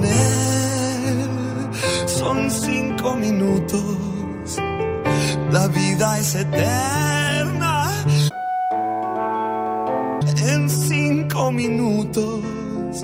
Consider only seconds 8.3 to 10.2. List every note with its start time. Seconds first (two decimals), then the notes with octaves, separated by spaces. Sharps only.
8.31 F#5
8.71 A2
9.02 F#4
9.16 A3
9.34 C#6
9.66 C#5
9.87 C3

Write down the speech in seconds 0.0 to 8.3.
él. Son cinco minutos, eterna.